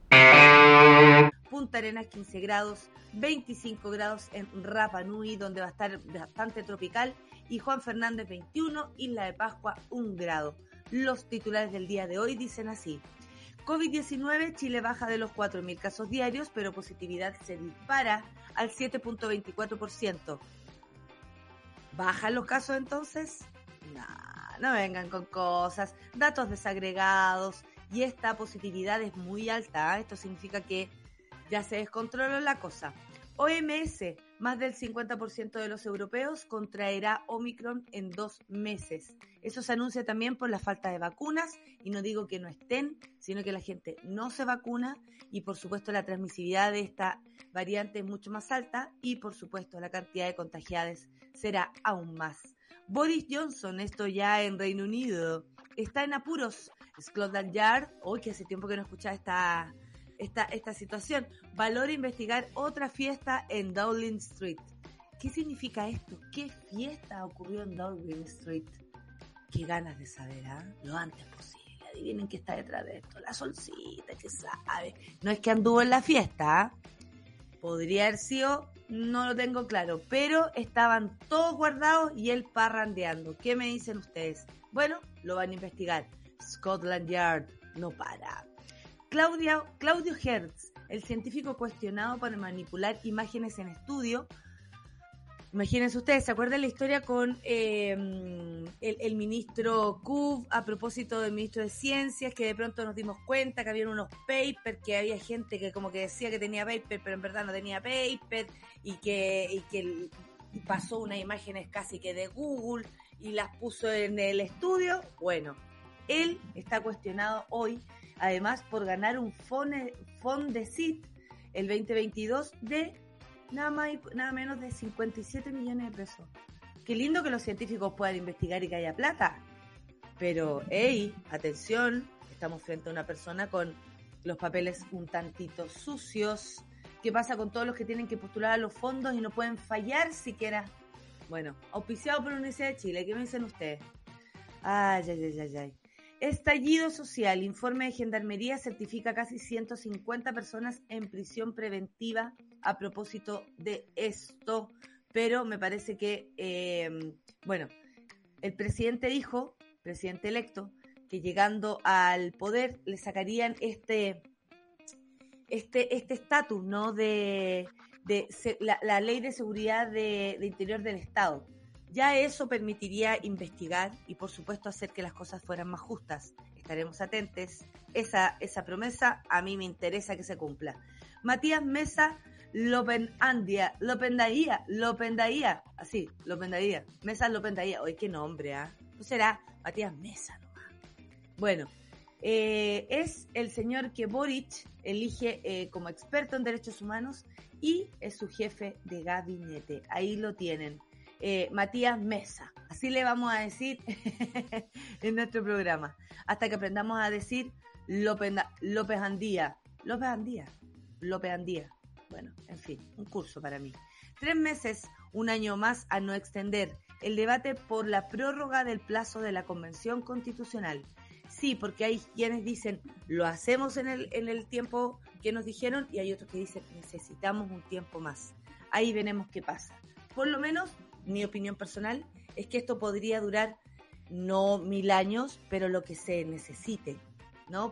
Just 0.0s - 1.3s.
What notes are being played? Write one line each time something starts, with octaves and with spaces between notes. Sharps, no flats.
C3
D3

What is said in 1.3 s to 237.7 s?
Punta Arenas 15 grados, 25 grados en Rapa Nui, donde va a estar bastante tropical, y Juan Fernández 21, Isla de Pascua 1 grado. Los titulares del día de hoy dicen así. COVID-19, Chile baja de los 4.000 casos diarios, pero positividad se dispara al 7.24%. ¿Bajan los casos entonces? No, no vengan con cosas, datos desagregados y esta positividad es muy alta. ¿eh? Esto significa que ya se descontroló la cosa. OMS, más del 50% de los europeos contraerá Omicron en dos meses. Eso se anuncia también por la falta de vacunas y no digo que no estén, sino que la gente no se vacuna y por supuesto la transmisibilidad de esta variante es mucho más alta y por supuesto la cantidad de contagiados será aún más. Boris Johnson, esto ya en Reino Unido, está en apuros. Scotland Yard, hoy que hace tiempo que no escuchaba esta esta, esta situación. Valora investigar otra fiesta en Dowling Street. ¿Qué significa esto? ¿Qué fiesta ocurrió en Dowling Street? Qué ganas de saber, ¿ah? Lo antes posible. Adivinen qué está detrás de esto. La solcita, que sabe. No es que anduvo en la fiesta, ¿ah? Podría haber sido, no lo tengo claro, pero estaban todos guardados y él parrandeando. ¿Qué me dicen ustedes? Bueno, lo van a investigar. Scotland Yard no para. Claudia, Claudio Hertz, el científico cuestionado por manipular imágenes en estudio, Imagínense ustedes, ¿se acuerdan la historia con el, el, ministro Kub a propósito del ministro de Ciencias, que de pronto nos dimos cuenta que había unos papers, que había gente que como que decía que tenía paper, pero en verdad no tenía paper, y que, y que pasó unas imágenes casi que de Google y las puso en el estudio? Bueno, él está cuestionado hoy, además por ganar un Fondesit el 2022 de nada más y nada menos de 57 millones de pesos. Qué lindo que los científicos puedan investigar y que haya plata. Pero, hey, atención, estamos frente a una persona con los papeles un tantito sucios. ¿Qué pasa con todos los que tienen que postular a los fondos y no pueden fallar siquiera? Bueno, auspiciado por la Universidad de Chile, ¿qué me dicen ustedes? Ay, ay, ay, ay, ay. Estallido social. Informe de Gendarmería certifica casi 150 personas en prisión preventiva a propósito de esto. Pero me parece que, eh, bueno, el presidente dijo, presidente electo, que llegando al poder le sacarían este este este estatus, ¿no? De, la, ley de seguridad de interior del Estado ya eso permitiría investigar y por supuesto hacer que las cosas fueran más justas. Estaremos atentos. Esa, esa promesa a mí me interesa que se cumpla. Matías Mesa Lopenandia, Lopendaía, Lopendaía, así, Lopendaía, Mesa Lopendaía. Oye, qué nombre, ¿ah? No será Matías Mesa nomás. Bueno, eh, es el señor que Boric elige eh, como experto en derechos humanos y es su jefe de gabinete. Ahí lo tienen eh, Matías Mesa. Así le vamos a decir en nuestro programa. Hasta que aprendamos a decir López, Andía. López Andía. López Andía. Bueno, en fin, un curso para mí. Tres meses, un año más a no extender el debate por la prórroga del plazo de la Convención Constitucional. Sí, porque hay quienes dicen lo hacemos en el, en el tiempo que nos dijeron y hay otros que dicen necesitamos un tiempo más. Ahí veremos qué pasa. Por lo menos mi opinión personal, es que esto podría durar no mil años, pero lo que se necesite, ¿no?